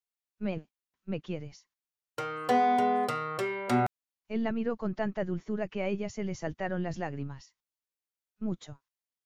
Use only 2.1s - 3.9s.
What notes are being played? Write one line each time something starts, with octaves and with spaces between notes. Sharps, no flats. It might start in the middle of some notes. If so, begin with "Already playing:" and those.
D#3
G#3 B3
G#3
D#3
G3
B2